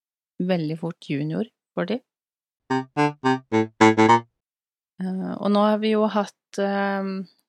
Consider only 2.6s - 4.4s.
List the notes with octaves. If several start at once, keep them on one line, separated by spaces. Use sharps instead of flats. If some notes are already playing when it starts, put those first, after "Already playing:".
C3
D3
C3
A2
A2
A2
A#2